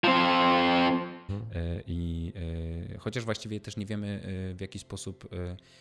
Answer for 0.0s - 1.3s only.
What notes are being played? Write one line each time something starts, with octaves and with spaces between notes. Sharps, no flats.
F3 C4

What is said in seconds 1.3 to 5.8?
e, i e, chociaż właściwie też nie wiemy e, w jaki sposób e,